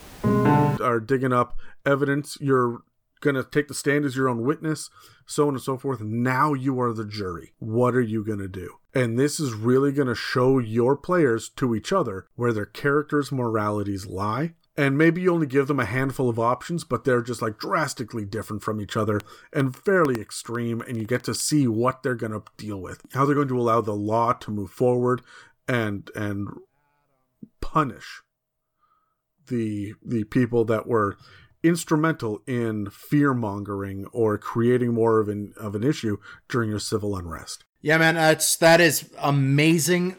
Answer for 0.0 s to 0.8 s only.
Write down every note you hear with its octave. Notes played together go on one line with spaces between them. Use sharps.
E2 B2 G3 G#3 C4
D3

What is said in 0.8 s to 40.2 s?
are digging up evidence, you're going to take the stand as your own witness, so on and so forth. Now you are the jury. What are you going to do? And this is really going to show your players to each other where their characters' moralities lie. And maybe you only give them a handful of options, but they're just like drastically different from each other and fairly extreme. And you get to see what they're going to deal with, how they're going to allow the law to move forward and, and punish the, the people that were instrumental in fear mongering or creating more of an of an issue during your civil unrest. Yeah, man, that's that is amazing.